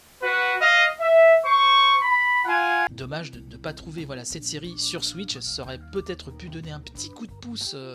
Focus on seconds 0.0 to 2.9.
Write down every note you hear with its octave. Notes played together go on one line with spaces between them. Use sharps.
F#4 B4 F#5
D#5 F5 D#6
E5
C5 C#6
B5
F4 F#5 G#5